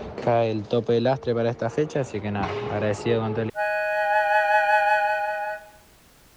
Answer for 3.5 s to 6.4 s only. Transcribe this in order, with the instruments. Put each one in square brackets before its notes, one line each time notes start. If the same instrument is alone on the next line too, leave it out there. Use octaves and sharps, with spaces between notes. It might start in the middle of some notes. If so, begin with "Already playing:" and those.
[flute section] D#5 G#5 F#6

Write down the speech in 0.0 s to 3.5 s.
cae el tope de lastre para esta fecha, así que nada, agradecido con todo el